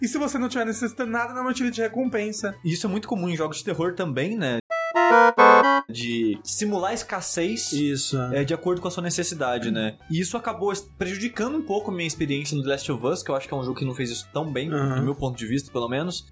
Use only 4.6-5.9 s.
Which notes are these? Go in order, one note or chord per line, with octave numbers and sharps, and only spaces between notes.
E5
F4 E5 A#5
A#3 A#4 B4
G#3 B3 A4 B4 C5 C#6
C#4 B5 G6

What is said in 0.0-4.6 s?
E se você não tiver necessitando nada, normalmente ele te recompensa. E isso é muito comum em jogos de terror também, né?